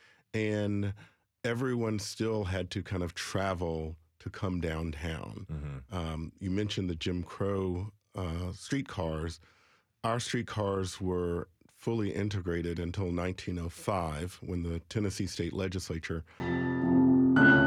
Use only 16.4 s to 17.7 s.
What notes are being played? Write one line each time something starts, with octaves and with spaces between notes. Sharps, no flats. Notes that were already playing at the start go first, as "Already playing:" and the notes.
Already playing: F2 C3 F3 A6
F2 C3 F3
C#2 C#3 A3 C#4 F#6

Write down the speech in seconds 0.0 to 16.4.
And everyone still had to kind of travel to come downtown. Mm-hmm. Um, you mentioned the Jim Crow uh, streetcars. Our streetcars were fully integrated until 1905 when the Tennessee state legislature